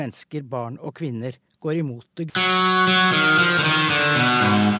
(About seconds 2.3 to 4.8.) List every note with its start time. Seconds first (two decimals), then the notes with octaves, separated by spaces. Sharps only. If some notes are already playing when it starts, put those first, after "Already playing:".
2.36 F#3
2.88 F#3
3.13 D#3
3.39 F3
3.58 D3
3.64 D#3
3.90 D3
4.15 B2
4.40 G#2